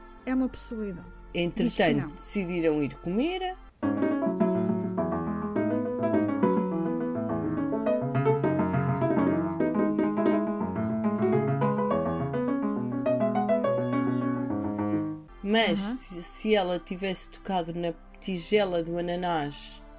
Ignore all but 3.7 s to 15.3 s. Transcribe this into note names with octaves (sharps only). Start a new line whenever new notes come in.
G#2 C#4
C#4
D#4
C#4
E4
F#3
F#3 E4
A2
F#3
F#3
E2 E4
E2
G#3
G#3
A2 D#4
B3
B3
A2 E4
G#2 D#4
C#4
F#3 B4
F#3
E3
B3
B3
A2
E2
D#3
C#4
A3
B3 D#5
C#3
C#3
A4
C#3
F#2 D#4
F#2
C#3
C#3
C#3 E4
D#4
F#2 C#4
E3 D#4
E3
B3 D#4
G#3 D#4
D#3
D#4
G#3
G#3 E4
D#4
G#3 E4
G#3
F#2
A2
A2
G#3
A2 F#4
C#3 G#4
C#3
G#3 B4
G#3 B4
E2 C#5
E2
C#3
B3
C#4
G#3
B2
C#4
B2 D#5
G#3 E5
G#3 F#5
B3 E5
B2 C#5
B2
C#4
B2
C#4
C#4
G#2
G#2
G#2
D#3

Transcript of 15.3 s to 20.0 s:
mas Aham. se, se ela tivesse tocado na tigela do ananás,